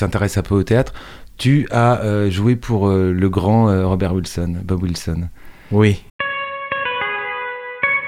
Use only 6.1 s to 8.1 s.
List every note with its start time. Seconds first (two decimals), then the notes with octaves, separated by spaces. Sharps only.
6.20 C#5
6.72 C#5
6.85 B4
7.01 G#4
7.18 B4
7.83 C#5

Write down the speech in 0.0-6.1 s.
s'intéressent un peu au théâtre. Tu as joué pour le grand Robert Wilson, Bob Wilson, Oui.